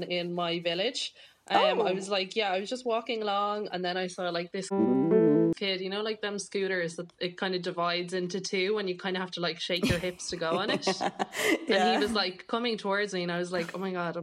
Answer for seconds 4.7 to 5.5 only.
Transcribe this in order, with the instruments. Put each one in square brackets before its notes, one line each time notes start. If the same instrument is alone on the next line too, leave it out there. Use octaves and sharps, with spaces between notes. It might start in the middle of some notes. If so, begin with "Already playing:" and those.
Already playing: [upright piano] G3
[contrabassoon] A2
B2
C3
E3
[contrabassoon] F#3 [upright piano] A3
[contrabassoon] E3
D3
E3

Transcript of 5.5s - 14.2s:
kid, you know, like them scooters that it kind of divides into two, and you kind of have to like shake your hips to go on it. And he was like coming towards me, and I was like, oh my god, oh